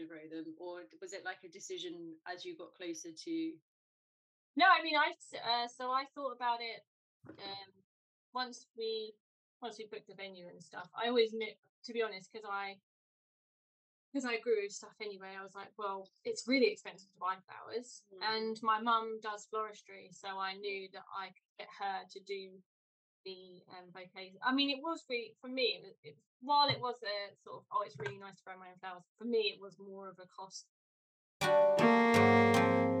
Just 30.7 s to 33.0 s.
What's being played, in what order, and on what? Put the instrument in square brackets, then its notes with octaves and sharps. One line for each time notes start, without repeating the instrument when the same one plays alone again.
[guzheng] G3 D4 F#4
[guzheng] A3 [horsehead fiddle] A#3
[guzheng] G#2 F#3
F3 C4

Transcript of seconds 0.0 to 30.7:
to grow them, or was it like a decision as you got closer to? No, I mean I uh, so I thought about it um, once we once we booked the venue and stuff. I always knew, to be honest, because I because I grew stuff anyway. I was like, well, it's really expensive to buy flowers, mm. and my mum does floristry, so I knew that I could get her to do the um, bouquets. I mean, it was really for me. It, it, while it was a sort of oh, it's really nice to grow my own flowers. For me, it was more of a cost